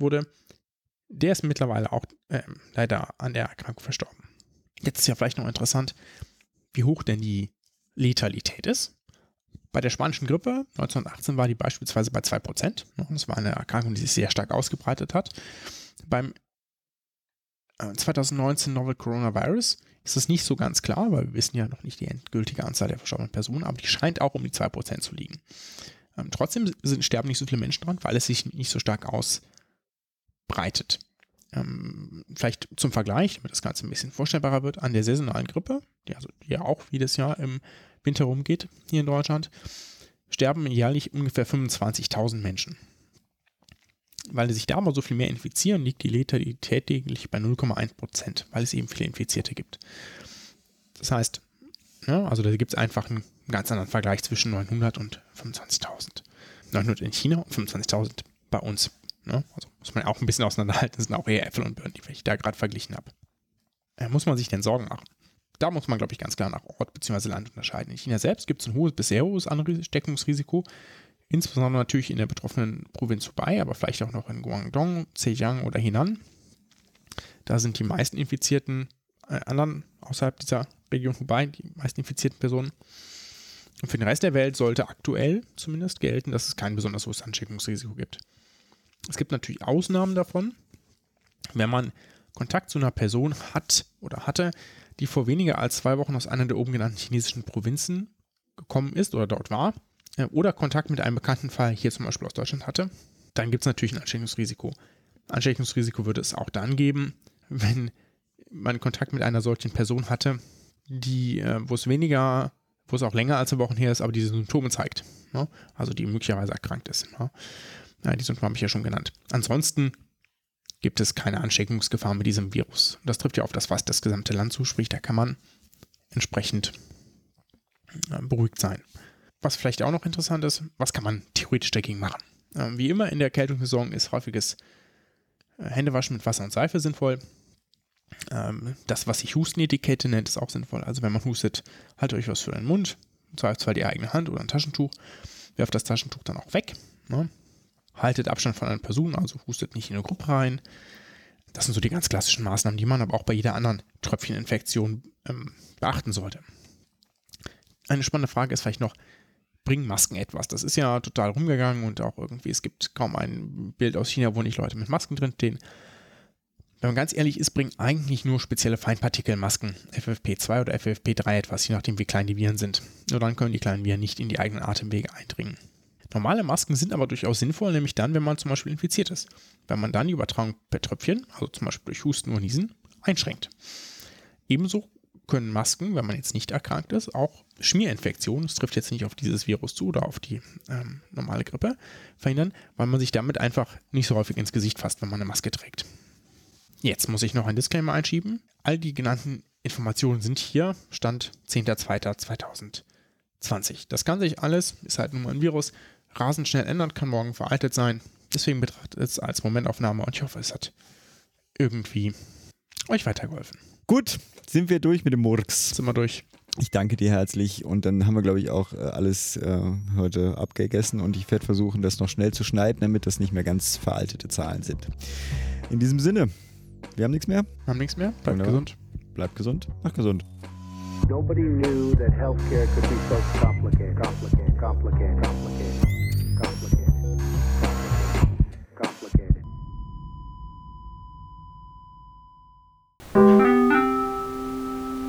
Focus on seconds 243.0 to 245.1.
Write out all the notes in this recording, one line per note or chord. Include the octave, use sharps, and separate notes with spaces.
G#3 G4 B4
C4
B3
D4
C4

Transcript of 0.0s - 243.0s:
wurde, der ist mittlerweile auch äh, leider an der Erkrankung verstorben. Jetzt ist ja vielleicht noch interessant, wie hoch denn die Letalität ist. Bei der spanischen Grippe 1918 war die beispielsweise bei 2%. Das war eine Erkrankung, die sich sehr stark ausgebreitet hat. Beim 2019 äh, Novel Coronavirus ist es nicht so ganz klar, weil wir wissen ja noch nicht die endgültige Anzahl der verstorbenen Personen, aber die scheint auch um die 2% zu liegen. Ähm, trotzdem sind, sterben nicht so viele Menschen dran, weil es sich nicht so stark ausbreitet. Ähm, vielleicht zum Vergleich, damit das Ganze ein bisschen vorstellbarer wird, an der saisonalen Grippe, die, also, die ja auch jedes Jahr im Winter rumgeht hier in Deutschland, sterben jährlich ungefähr 25.000 Menschen. Weil sich da aber so viel mehr infizieren, liegt die Letalität täglich bei 0,1% weil es eben viele Infizierte gibt. Das heißt, ja, also da gibt es einfach einen ganz anderen Vergleich zwischen 900 und 25.000. 900 in China und 25.000 bei uns. Ne? Also muss man auch ein bisschen auseinanderhalten. Das sind auch eher Äpfel und Birnen, die ich da gerade verglichen habe. Äh, muss man sich denn Sorgen machen? Da muss man, glaube ich, ganz klar nach Ort bzw. Land unterscheiden. In China selbst gibt es ein hohes, bisher hohes Ansteckungsrisiko. insbesondere natürlich in der betroffenen Provinz Hubei, aber vielleicht auch noch in Guangdong, Zhejiang oder Henan. Da sind die meisten Infizierten äh, anderen außerhalb dieser Region Hubei, die meisten infizierten Personen. Und für den Rest der Welt sollte aktuell zumindest gelten, dass es kein besonders hohes Ansteckungsrisiko gibt. Es gibt natürlich Ausnahmen davon. Wenn man Kontakt zu einer Person hat oder hatte, die vor weniger als zwei Wochen aus einer der oben genannten chinesischen Provinzen gekommen ist oder dort war, äh, oder Kontakt mit einem bekannten Fall hier zum Beispiel aus Deutschland hatte, dann gibt es natürlich ein Ansteckungsrisiko. Ansteckungsrisiko würde es auch dann geben, wenn man Kontakt mit einer solchen Person hatte, die, äh, wo es weniger, wo es auch länger als eine Woche her ist, aber diese Symptome zeigt. Ne? Also die möglicherweise erkrankt ist. Ne? Die Symptome habe ich ja schon genannt. Ansonsten gibt es keine Ansteckungsgefahr mit diesem Virus. Das trifft ja auf das fast das gesamte Land zu, sprich, da kann man entsprechend äh, beruhigt sein. Was vielleicht auch noch interessant ist, was kann man theoretisch dagegen machen? Ähm, wie immer in der Erkältungssaison ist häufiges äh, Händewaschen mit Wasser und Seife sinnvoll. Ähm, das, was sich Hustenetikette nennt, ist auch sinnvoll. Also wenn man hustet, haltet euch was für den Mund, im Zweifelsfall die eigene Hand oder ein Taschentuch, werft das Taschentuch dann auch weg. Ne? Haltet Abstand von einer Person, also hustet nicht in eine Gruppe rein. Das sind so die ganz klassischen Maßnahmen, die man aber auch bei jeder anderen Tröpfcheninfektion ähm, beachten sollte. Eine spannende Frage ist vielleicht noch, bringen Masken etwas? Das ist ja total rumgegangen und auch irgendwie, es gibt kaum ein Bild aus China, wo nicht Leute mit Masken drin stehen. Wenn man ganz ehrlich ist, bringen eigentlich nur spezielle Feinpartikelmasken, FFP2 oder FFP3 etwas, je nachdem wie klein die Viren sind. Nur dann können die kleinen Viren nicht in die eigenen Atemwege eindringen. Normale Masken sind aber durchaus sinnvoll, nämlich dann, wenn man zum Beispiel infiziert ist. Wenn man dann die Übertragung per Tröpfchen, also zum Beispiel durch Husten oder Niesen, einschränkt. Ebenso können Masken, wenn man jetzt nicht erkrankt ist, auch Schmierinfektionen, das trifft jetzt nicht auf dieses Virus zu oder auf die ähm, normale Grippe, verhindern, weil man sich damit einfach nicht so häufig ins Gesicht fasst, wenn man eine Maske trägt. Jetzt muss ich noch ein Disclaimer einschieben. All die genannten Informationen sind hier, Stand 10.02.2020. Das kann sich alles, ist halt nun mal ein Virus, rasend schnell ändern, kann morgen veraltet sein. Deswegen betrachtet es als Momentaufnahme und ich hoffe, es hat irgendwie euch weitergeholfen. Gut, sind wir durch mit dem Murks. Sind wir durch. Ich danke dir herzlich und dann haben wir, glaube ich, auch äh, alles äh, heute abgegessen und ich werde versuchen, das noch schnell zu schneiden, damit das nicht mehr ganz veraltete Zahlen sind. In diesem Sinne, wir haben nichts mehr. Wir haben nichts mehr. Bleibt gesund. Bleibt gesund. Ach, gesund. Nobody knew that healthcare could be so complicated, complicated, complicated.